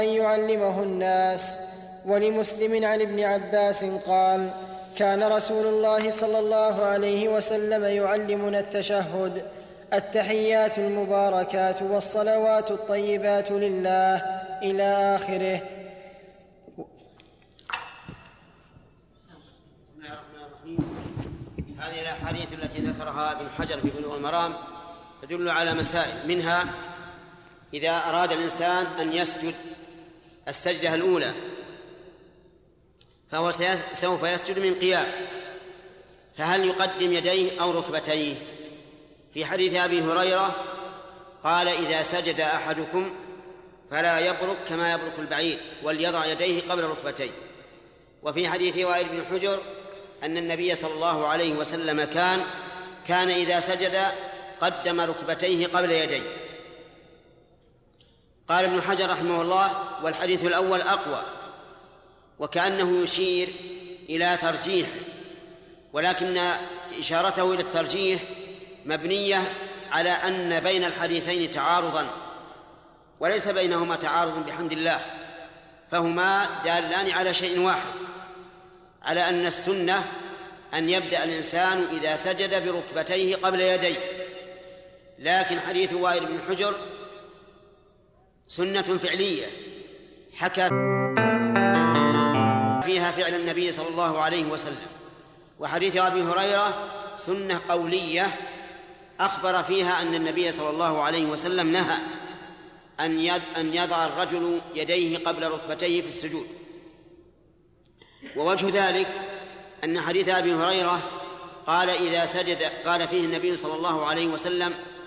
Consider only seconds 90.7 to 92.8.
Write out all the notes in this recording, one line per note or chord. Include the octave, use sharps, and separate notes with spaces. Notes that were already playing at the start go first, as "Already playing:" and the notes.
Already playing: C3 G3
A#2 A3
G3
E3
D3
D3
A2 C3
A2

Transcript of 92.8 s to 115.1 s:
فيها فعل النبي صلى الله عليه وسلم. وحديث أبي هريرة سنة قولية أخبر فيها أن النبي صلى الله عليه وسلم نهى أن أن يضع الرجل يديه قبل ركبتيه في السجود. ووجه ذلك أن حديث أبي هريرة قال إذا سجد قال فيه النبي صلى الله عليه وسلم